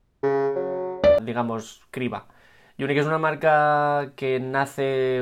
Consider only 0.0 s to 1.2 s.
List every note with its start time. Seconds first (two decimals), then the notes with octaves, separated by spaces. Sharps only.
0.23 C#3
0.56 F#3
1.04 D5